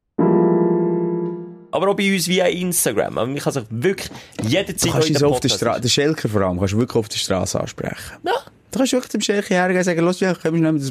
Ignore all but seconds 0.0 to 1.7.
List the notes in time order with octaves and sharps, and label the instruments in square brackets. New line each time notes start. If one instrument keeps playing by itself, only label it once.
[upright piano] E3 F3 G3 G#3 A#3 E4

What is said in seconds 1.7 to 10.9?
Aber auch bei uns via Instagram. Aber man kann sich wirklich jederzeit Du kannst auf der Straße, der Schelker vor allem, kannst du wirklich auf der Straße ansprechen. Ja, Du kannst wirklich dem Schelker hergehen und sagen, los, ja, können wir schnell über das